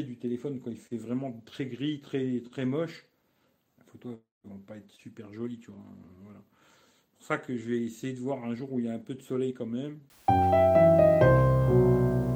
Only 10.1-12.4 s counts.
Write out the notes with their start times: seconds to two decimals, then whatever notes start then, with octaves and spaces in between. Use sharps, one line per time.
10.28 F#2 G5
10.52 E5
10.75 E3 E5
10.99 D#5
11.21 C2 C5
11.68 B2 F#3